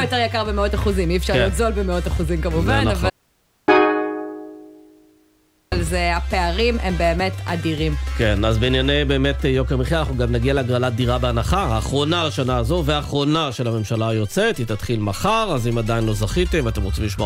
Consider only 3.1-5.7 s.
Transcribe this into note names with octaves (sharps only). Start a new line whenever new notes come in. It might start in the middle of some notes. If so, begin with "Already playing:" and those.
D#4 F#4 G#4 F#5 G#5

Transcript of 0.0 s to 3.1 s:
פה יותר יקר במאות אחוזים, אי אפשר כן. להיות זול במאות אחוזים כמובן, זה נכון.